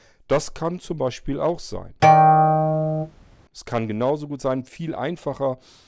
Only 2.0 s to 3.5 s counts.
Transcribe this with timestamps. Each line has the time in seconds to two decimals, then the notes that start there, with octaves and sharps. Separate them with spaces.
2.02 D#3 D5